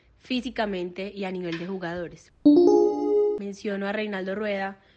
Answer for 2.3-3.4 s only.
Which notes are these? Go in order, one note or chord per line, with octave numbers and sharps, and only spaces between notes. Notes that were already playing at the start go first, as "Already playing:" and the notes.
D4
F4
G#4